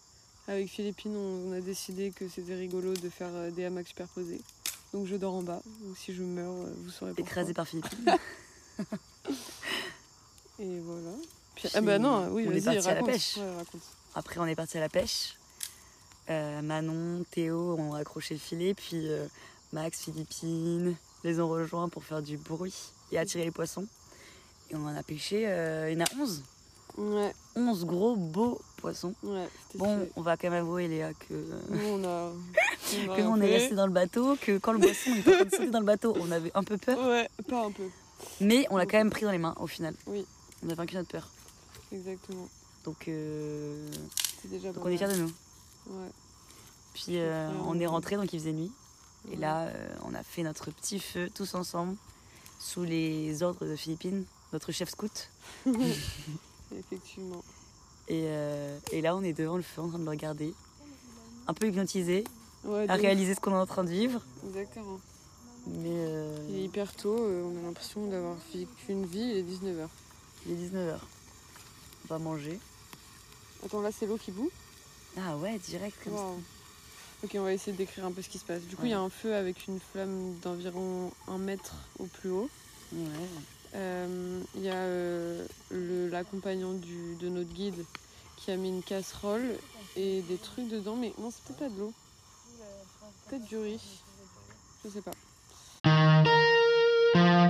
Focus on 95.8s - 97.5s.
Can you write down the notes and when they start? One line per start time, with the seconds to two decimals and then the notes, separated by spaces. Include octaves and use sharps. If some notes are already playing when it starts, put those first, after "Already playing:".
95.86 D#3
96.26 A#4
97.15 F3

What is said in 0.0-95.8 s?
Avec Philippine, on, on a décidé que c'était rigolo de faire euh, des hamacs superposés. Donc je dors en bas. Donc si je meurs, euh, vous saurez pourquoi. Écrasé par Philippine. Et voilà. Puis- ah bah non, oui, vas-y, parti à la raconte. pêche. Ouais, raconte. Après, on est parti à la pêche. Euh, Manon, Théo ont accroché le filet, puis euh, Max, Philippine les ont rejoints pour faire du bruit et attirer les poissons. Et on en a pêché, euh, il y en a 11. Ouais. 11 gros beaux poissons. Ouais, Bon, on va quand même avouer, Léa, que, Nous, on a. on a que nous, on est resté dans le bateau, que quand le poisson était en train de sauter dans le bateau, on avait un peu peur. Ouais, pas un peu. Mais on l'a quand même pris dans les mains au final. Oui. On a vaincu notre peur. Exactement. Donc, euh, déjà donc on est fiers de nous. Ouais. Puis euh, Vraiment. on est rentré, donc il faisait nuit. Et là, euh, on a fait notre petit feu tous ensemble, sous les ordres de Philippine, notre chef scout. Effectivement. Et, et là, on est devant le feu en train de le regarder, un peu hypnotisé, Ouais, à réaliser ce qu'on est en train de vivre. Exactement. Mais euh, Il est hyper tôt, euh, on a l'impression d'avoir vécu une vie, il est 19h. il est 19h. On va manger. Attends, là, c'est l'eau qui bout. Ah ouais, direct comme Wow. Ok, on va essayer de décrire un peu ce qui se passe. Du coup, il y a un feu avec une flamme d'environ un mètre au plus haut. Ouais. Euh, Il y a euh, l'accompagnant de notre guide qui a mis une casserole et des trucs dedans, mais non, c'est peut-être pas de l'eau. Peut-être du riz. Je sais pas.